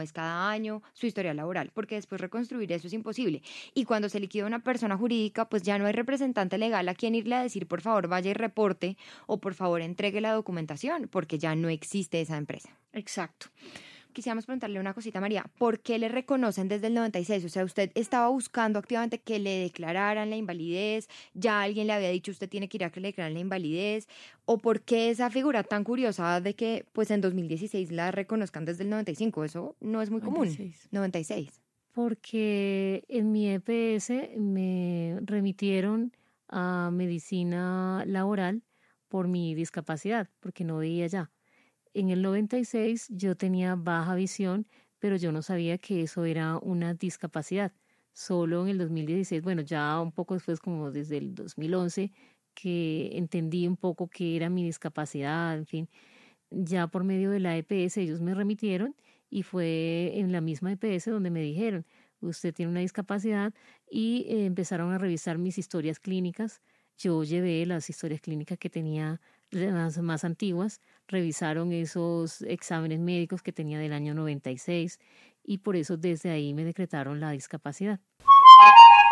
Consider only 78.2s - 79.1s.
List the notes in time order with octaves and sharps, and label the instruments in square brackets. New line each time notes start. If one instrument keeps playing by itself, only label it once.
[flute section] C#6
C6
G#5
A#5
G#5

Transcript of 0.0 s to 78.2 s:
vez cada año su historia laboral, porque después reconstruir eso es imposible. Y cuando se liquida una persona jurídica, pues ya no hay representante legal a quien irle a decir, por favor, vaya y reporte o por favor entregue la documentación, porque ya no existe esa empresa. Exacto. Quisiéramos preguntarle una cosita, María. ¿Por qué le reconocen desde el 96? O sea, usted estaba buscando activamente que le declararan la invalidez, ya alguien le había dicho usted tiene que ir a que le declaren la invalidez, o por qué esa figura tan curiosa de que pues en 2016 la reconozcan desde el 95? Eso no es muy común. 96. 96. porque en mi EPS me remitieron a medicina laboral por mi discapacidad, porque no veía ya. En el 96 yo tenía baja visión, pero yo no sabía que eso era una discapacidad. Solo en el 2016, bueno, ya un poco después, como desde el 2011, que entendí un poco qué era mi discapacidad, en fin, ya por medio de la EPS ellos me remitieron y fue en la misma EPS donde me dijeron, usted tiene una discapacidad y eh, empezaron a revisar mis historias clínicas. Yo llevé las historias clínicas que tenía las más antiguas, revisaron esos exámenes médicos que tenía del año 96 y por eso desde ahí me decretaron la discapacidad.